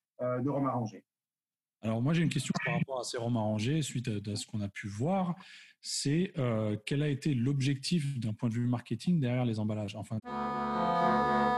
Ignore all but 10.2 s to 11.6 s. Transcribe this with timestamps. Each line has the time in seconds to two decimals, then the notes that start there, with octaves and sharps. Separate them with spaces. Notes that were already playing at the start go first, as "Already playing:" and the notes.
10.25 D2 B3
10.49 D2
10.73 F3
10.97 D2
11.21 D2